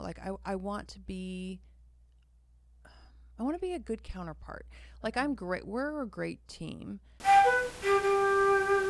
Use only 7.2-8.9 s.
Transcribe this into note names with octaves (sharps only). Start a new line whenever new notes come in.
G5
B4
G4
G4